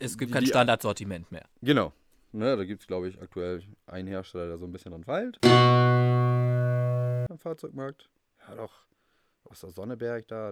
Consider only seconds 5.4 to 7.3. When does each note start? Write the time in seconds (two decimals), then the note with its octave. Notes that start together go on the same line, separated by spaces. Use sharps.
5.43 B2 F#4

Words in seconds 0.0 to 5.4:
es gibt die, kein Standardsortiment mehr. Genau. Ne, da gibt es, glaube ich, aktuell einen Hersteller, der so ein bisschen dran feilt